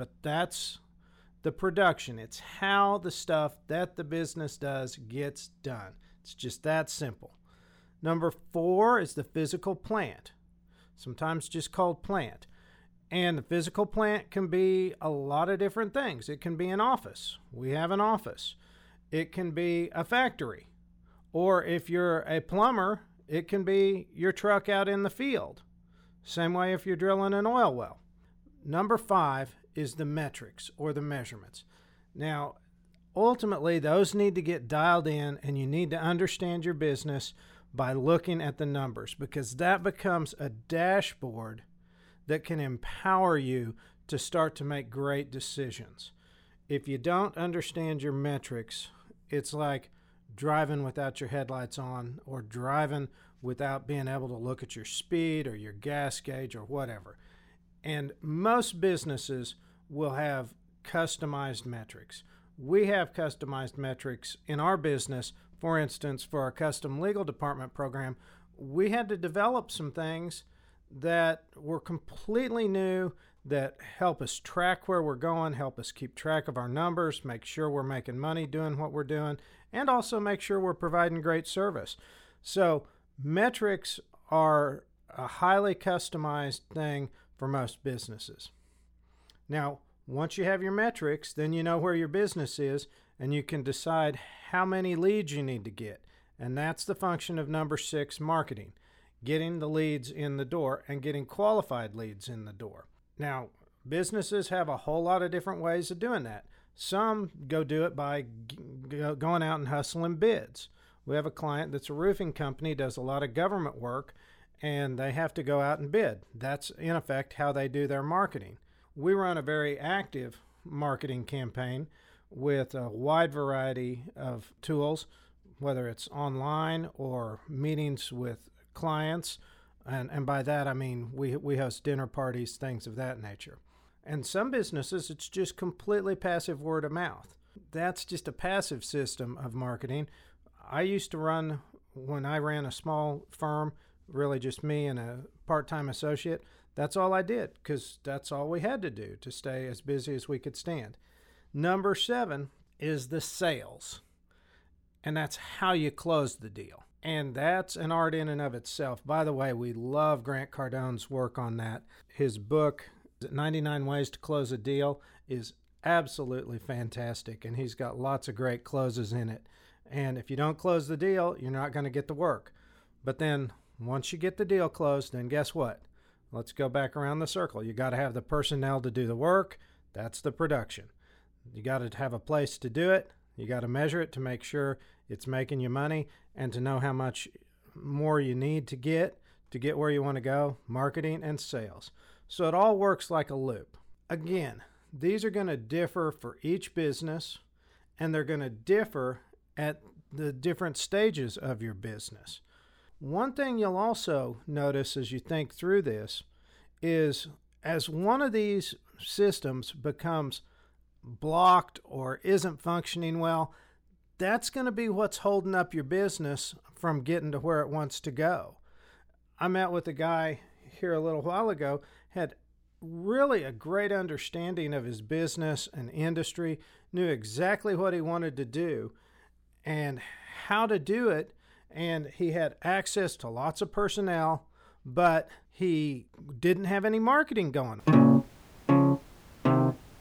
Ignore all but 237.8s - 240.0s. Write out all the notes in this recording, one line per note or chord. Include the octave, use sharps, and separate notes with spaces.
D#3
A#2 C#3
C#3 F3
C3 D#3